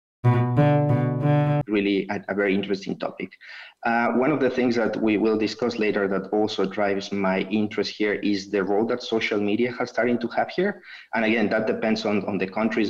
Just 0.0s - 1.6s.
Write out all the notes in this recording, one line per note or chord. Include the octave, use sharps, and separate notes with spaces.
B2
D3
B2
D3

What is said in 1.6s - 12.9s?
it really a, a, very interesting topic uh, one of the things that we will discuss later that also drives my interest here is the role that social media has started to have here. And again, that depends on, on the countries,